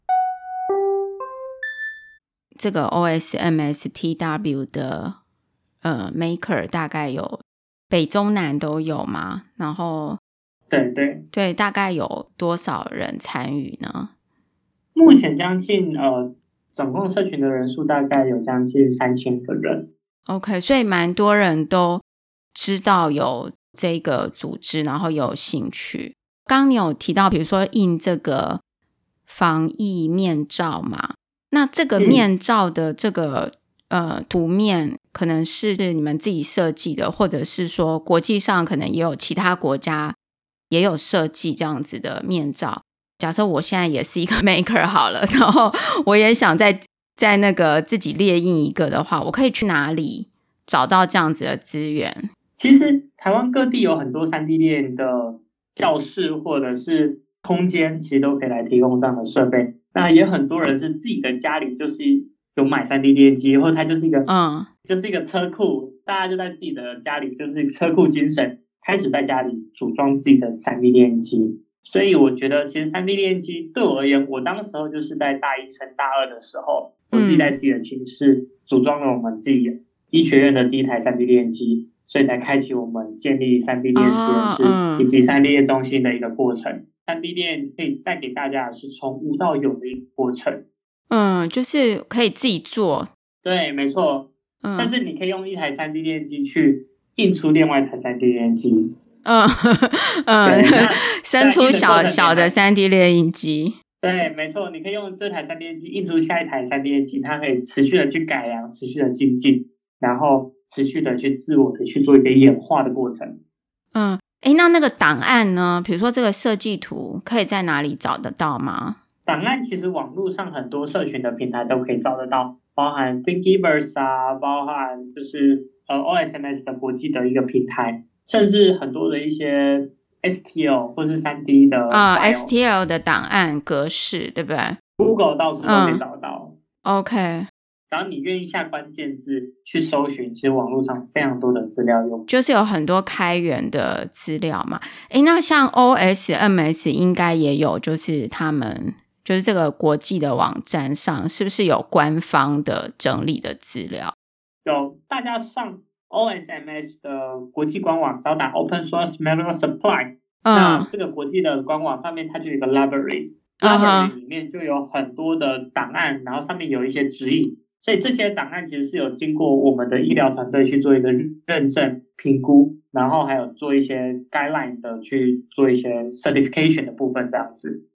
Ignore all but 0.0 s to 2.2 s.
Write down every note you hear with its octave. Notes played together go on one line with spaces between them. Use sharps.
F#5
G4
C5
A6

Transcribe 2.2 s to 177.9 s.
这个 OSMSTW 的 呃 Maker，大概有 北中南都有吗？然后对对对，大概有多少人参与呢？目前将近呃，总共社群的人数大概有将近三千个人。OK，所以蛮多人都 知道有这个组织，然后有兴趣。刚刚你有提到，比如说印这个防疫面罩嘛？那这个面罩的这个、嗯、呃图面，可能是你们自己设计的，或者是说国际上可能也有其他国家也有设计这样子的面罩。假设我现在也是一个 maker 好了，然后 我也想在在那个自己列印一个的话，我可以去哪里找到这样子的资源？其实台湾各地有很多三 D 列印的。教室或者是空间，其实都可以来提供这样的设备。那也很多人是自己的家里就是 有买 3D 列印机，或者它就是一个嗯，就是一个车库，大家就在自己的家里就是车库精神，开始在家里组装自己的 3D 列印机。所以我觉得，其实 3D 列印机对我而言，我当时候就是在大一升大二的时候，我自己在自己的寝室组装了我们自己医学院的第一台 3D 列印机，所以才开启我们建立 3D 列印实验室以及 3D 列印中心的一个过程。3D 列印可以带给大家的是从无到有的一个过程。嗯，就是可以自己做。对，没错。嗯，甚至你可以用一台 3D 列印机去印出另外一台 3D 列印机。嗯嗯，生出小小的三 D 列印机。对，没错，你可以用这台 3D 列印机印出下一台 3D 列印机，它可以持续的去改良，持续的精进，然后持续的去自我的去做一个演化的过程。嗯，哎，那那个档案呢？比如说这个设计图，可以在哪里找得到吗？档案其实网络上很多社群的平台都可以找得到，包含 Thingiverse 啊，包含就是呃 OSMS 的国际的一个平台。甚至很多的一些 STL 或是三 D 的啊、uh,，STL 的档案格式，对不对？Google 到处都可以找到。Uh, OK，只要你愿意下关键字去搜寻，其实网络上非常多的资料用，就是有很多开源的资料嘛。诶，那像 OSMS 应该也有，就是他们就是这个国际的网站上，是不是有官方的整理的资料？有，大家上。OSMS 的国际官网，找打 Open Source Material Supply，嗯，那这个国际的官网上面它就有一个 library，library 里面就有很多的档案，然后上面有一些指引，所以这些档案其实是有经过我们的医疗团队去做一个认证评估，然后还有做一些 guideline 的去做一些 certification 的部分这样子。